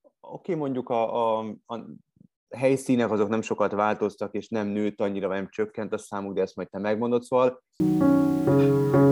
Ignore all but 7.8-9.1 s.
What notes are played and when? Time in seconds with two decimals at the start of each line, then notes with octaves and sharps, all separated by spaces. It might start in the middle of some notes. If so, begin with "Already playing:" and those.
Already playing: D#3 F#3
8.01 C#4
8.47 C#3
8.94 C#3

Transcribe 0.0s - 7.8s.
oké, mondjuk a, a, a helyszínek azok nem sokat változtak, és nem nőtt annyira, vagy nem csökkent a számuk, de ezt majd te megmondod, szóval